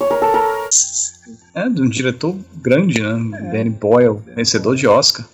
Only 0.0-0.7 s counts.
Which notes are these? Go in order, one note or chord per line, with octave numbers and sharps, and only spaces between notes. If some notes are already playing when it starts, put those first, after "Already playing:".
C#5
A#4
A4
A#4